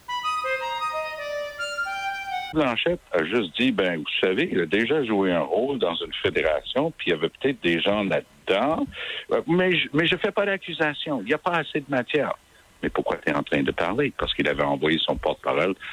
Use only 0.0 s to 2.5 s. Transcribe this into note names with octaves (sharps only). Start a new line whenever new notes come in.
B5
D#6
C5
A#5
D#6
D#5
D5
F6
G5
G5
F#5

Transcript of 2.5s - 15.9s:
Blanchette a juste dit, ben, vous savez, il a déjà joué un rôle dans une fédération, puis il y avait peut-être des gens là-dedans, Euh, mais, je- mais je fais pas d'accusation. Il n'y a pas assez de matière. Mais pourquoi tu es en train de parler? Parce qu'il avait envoyé son porte-parole,